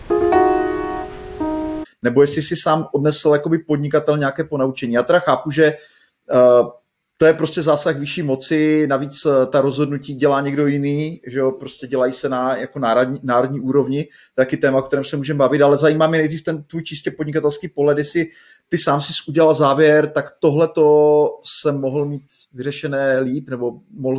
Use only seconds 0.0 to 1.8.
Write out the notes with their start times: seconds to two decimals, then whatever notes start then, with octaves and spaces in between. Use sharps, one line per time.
0.10 F4 G#4
0.21 F4 G#4
0.32 D#4 F#4
1.40 D#4